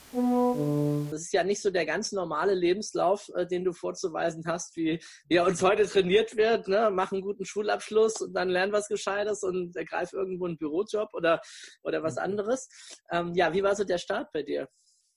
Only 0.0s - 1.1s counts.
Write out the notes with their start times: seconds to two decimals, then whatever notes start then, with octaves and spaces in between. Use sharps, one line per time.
0.14 B3
0.55 D3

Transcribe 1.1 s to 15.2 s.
Das ist ja nicht so der ganz normale Lebenslauf, äh, den du vorzuweisen hast, wie, wie er uns heute trainiert wird. Ne? Mach einen guten Schulabschluss und dann lern was Gescheites und ergreif irgendwo einen Bürojob oder, oder was mhm. anderes. Ähm, ja, wie war so der Start bei dir?